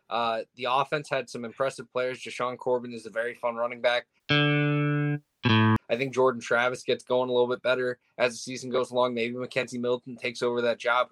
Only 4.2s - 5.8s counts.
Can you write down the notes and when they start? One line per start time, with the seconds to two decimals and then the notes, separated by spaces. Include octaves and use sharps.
4.30 D3
5.45 B2
5.49 A2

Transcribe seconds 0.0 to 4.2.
Uh, the offense had some impressive players. Jashaun Corbin is a very fun running back.